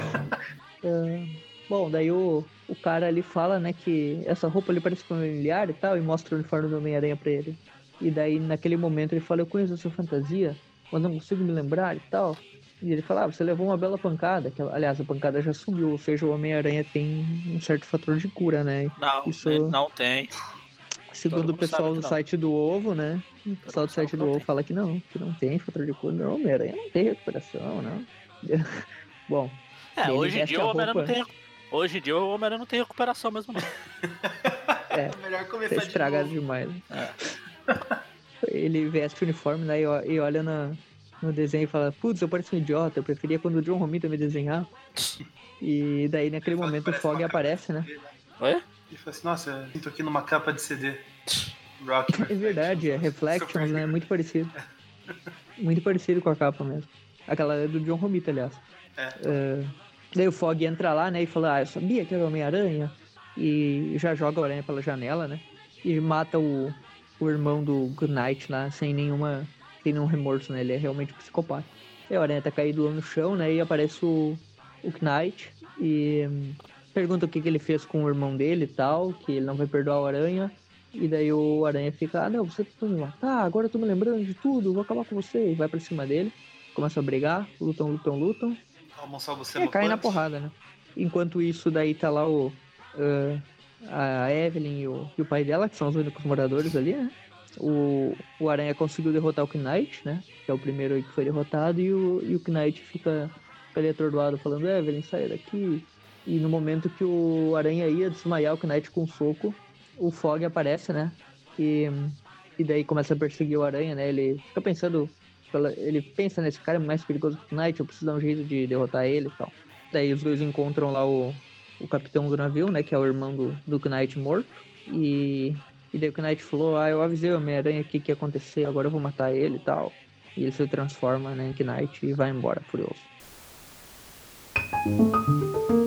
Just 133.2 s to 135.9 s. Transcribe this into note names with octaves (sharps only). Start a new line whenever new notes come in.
D#7
G#5
G#2
A3
D#6
D3
G4
A4
A#3